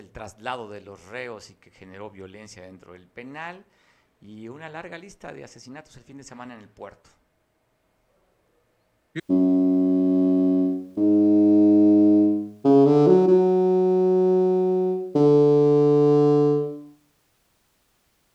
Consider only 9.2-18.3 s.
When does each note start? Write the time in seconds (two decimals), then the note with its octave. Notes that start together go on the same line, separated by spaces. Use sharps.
9.29 F#2
10.97 G#2
12.65 C#3
12.86 D3
13.07 F#3
13.28 F#3
15.15 D3